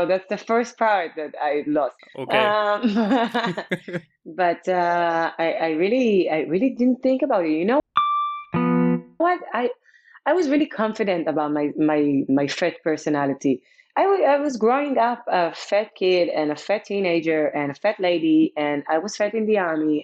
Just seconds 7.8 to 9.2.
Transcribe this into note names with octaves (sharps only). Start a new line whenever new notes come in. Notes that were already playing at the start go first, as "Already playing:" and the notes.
D6
F3 B3